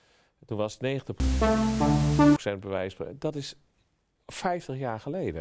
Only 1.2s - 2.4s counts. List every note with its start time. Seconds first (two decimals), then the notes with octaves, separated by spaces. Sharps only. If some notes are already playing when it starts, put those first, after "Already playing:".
Already playing: C2
1.41 A3
1.80 D3
2.19 D4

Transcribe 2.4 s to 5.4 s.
90% bewijs. Dat is 50 jaar geleden.